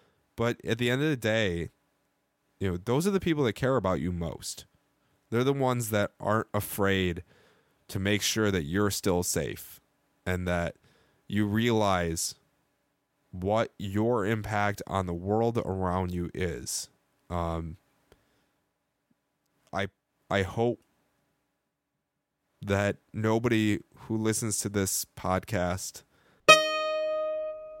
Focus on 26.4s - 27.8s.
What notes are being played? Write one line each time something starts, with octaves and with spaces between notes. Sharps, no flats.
D#5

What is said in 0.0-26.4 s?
but at the end of the day, you know those are the people that care about you most. They're the ones that aren't afraid to make sure that you're still safe and that you realize what your impact on the world around you is. Um, I I hope that nobody who listens to this podcast